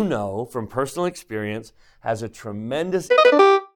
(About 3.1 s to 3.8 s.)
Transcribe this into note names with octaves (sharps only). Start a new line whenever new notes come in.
B4
D#5
B4
D4
G4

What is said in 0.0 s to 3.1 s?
know from personal experience has a tremendous